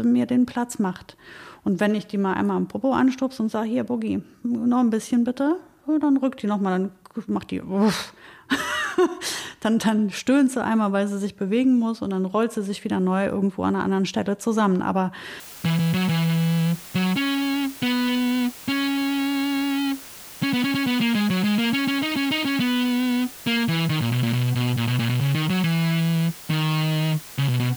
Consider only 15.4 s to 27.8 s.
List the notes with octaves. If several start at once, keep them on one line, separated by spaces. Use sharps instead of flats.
E3
E3
F#3
E3
F#3
C#4
B3
C#4
C#4
B3
C#4
C#4
B3
A#3
G#3
F#3
G#3
A#3
C#4
C#4
D#4
C#4
D#4
C#4
B3
A#3
E3
D#3
A#2
B2
A#2
B2
B2
A#2
B2
A#2
B2
C#3
D#3
F#3
E3
D#3
C#3
B2
B2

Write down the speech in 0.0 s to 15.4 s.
mir den Platz macht. Und wenn ich die mal einmal am Popo anstupse und sage, hier, Boogie, noch ein bisschen bitte, dann rückt die nochmal, dann macht die, uff, dann, dann stöhnt sie einmal, weil sie sich bewegen muss und dann rollt sie sich wieder neu irgendwo an einer anderen Stelle zusammen. Aber